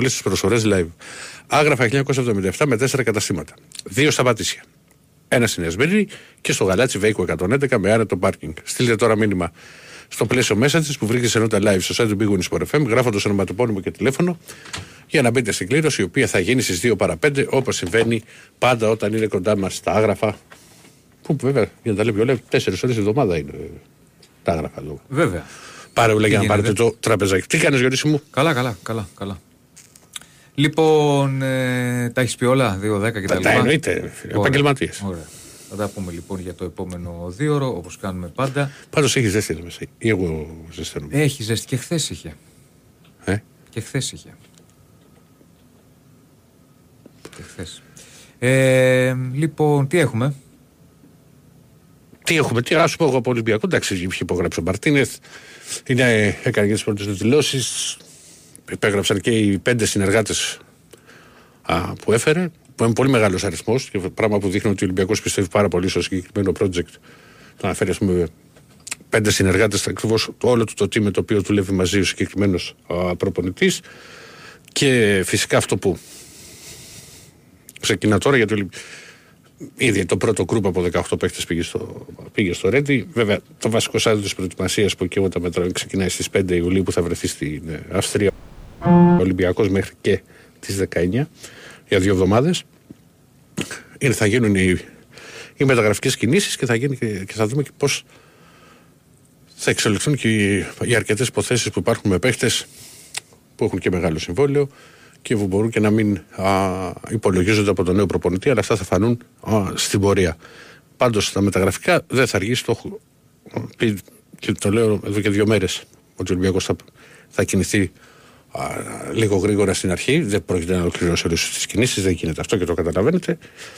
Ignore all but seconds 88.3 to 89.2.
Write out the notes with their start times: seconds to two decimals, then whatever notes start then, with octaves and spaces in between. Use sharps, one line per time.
88.82 F3